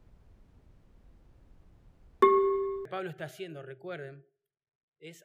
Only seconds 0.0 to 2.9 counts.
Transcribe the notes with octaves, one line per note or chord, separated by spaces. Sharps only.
G4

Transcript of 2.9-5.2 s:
Pablo está haciendo, recuerden, es